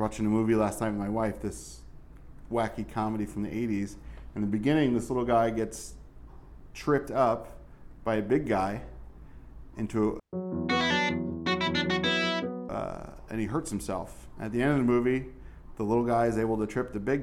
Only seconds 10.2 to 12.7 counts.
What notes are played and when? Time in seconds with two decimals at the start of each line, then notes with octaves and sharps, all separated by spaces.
10.33 F#3
10.52 E2
10.70 B3 F#4
10.80 E4
10.90 F#3 D4
11.08 E2
11.28 E2
11.47 F#3 F#4
11.61 E4
11.66 E2
11.75 D4
11.85 F#3
11.90 F#4
12.04 B3 E4
12.23 F#3
12.42 B3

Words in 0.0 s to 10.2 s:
watching a movie last night with my wife, this wacky comedy from the 80s. In the beginning, this little guy gets tripped up by a big guy into,